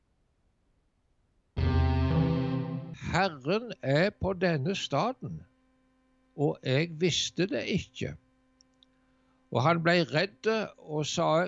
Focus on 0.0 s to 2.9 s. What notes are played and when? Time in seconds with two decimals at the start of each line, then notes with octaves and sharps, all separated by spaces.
1.58 E2 C3
2.10 E3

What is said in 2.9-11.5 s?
Herren er på denne staden, og jeg visste det ikke. Og han ble redd og sa